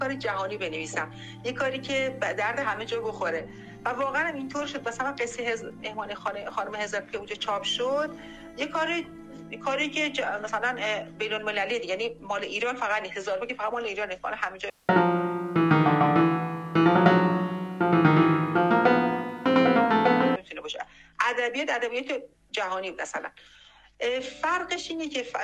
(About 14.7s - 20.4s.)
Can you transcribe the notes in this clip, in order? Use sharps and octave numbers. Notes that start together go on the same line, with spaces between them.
F#3
F3
E3
D#3
D3
D3
E3
E3
F3
F#3
F#3
F3
E3
D#3
E3
F3
A#3
B3
C4
C4
B3
A#3
A3
B3
C4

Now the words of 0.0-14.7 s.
کاری جهانی بنویسم. یه کاری که درد همه جا بخوره. و واقعا اینطور شد. مثلا قصه هز... مهمان خانه خانم هزار که اونجا چاپ شد یه کاری کاری که ج... مثلا بین المللی یعنی مال ایران فقط هزار که فقط مال ایران نیست مال همه جا